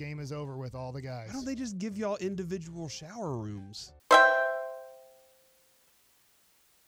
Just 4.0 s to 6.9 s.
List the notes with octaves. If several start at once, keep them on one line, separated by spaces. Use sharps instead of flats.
C5 E5 G5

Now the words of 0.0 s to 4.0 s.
game is over with all the guys." Why don't they just give y'all individual shower rooms?